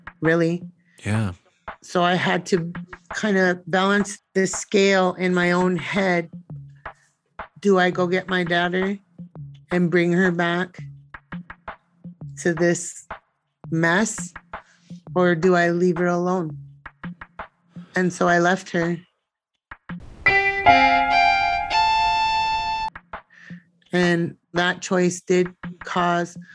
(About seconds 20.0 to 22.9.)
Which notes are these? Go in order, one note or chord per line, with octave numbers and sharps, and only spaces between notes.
G4 B6 D7
C4 F5 G#5
G5
A5